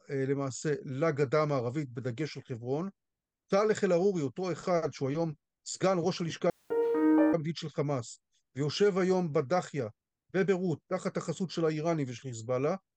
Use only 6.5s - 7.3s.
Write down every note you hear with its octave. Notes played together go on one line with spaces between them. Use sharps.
A#4
D#4
D5